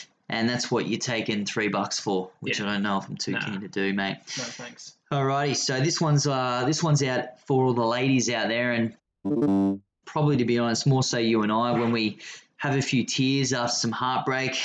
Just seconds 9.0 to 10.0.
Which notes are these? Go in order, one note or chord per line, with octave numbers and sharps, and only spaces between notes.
G2
D3
A#2
D3
G2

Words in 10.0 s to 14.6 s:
probably to be honest, more so you and I when we have a few tears after some heartbreak.